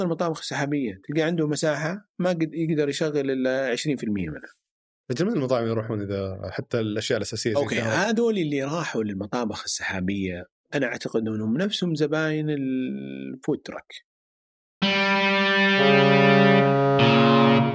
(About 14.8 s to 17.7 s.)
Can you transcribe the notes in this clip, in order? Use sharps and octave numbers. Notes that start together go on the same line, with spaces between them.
G3
C#3
A#2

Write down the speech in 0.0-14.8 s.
المطابخ السحابيه تلقى عنده مساحة ما قد يقدر يشغل إلا 20% منها من المطاعم يروحون إذا حتى الأشياء الأساسية زي أوكي. هذول اللي راحوا للمطابخ السحابية أنا أعتقد أنهم نفسهم زباين ال food truck.